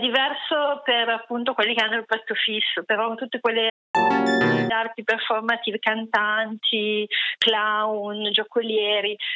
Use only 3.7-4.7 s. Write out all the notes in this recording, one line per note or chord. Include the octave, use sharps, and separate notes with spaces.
A#2 F#3 G3 A5
C#4
A6
B2 D#3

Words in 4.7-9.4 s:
arti performative, cantanti, clown, giocolieri,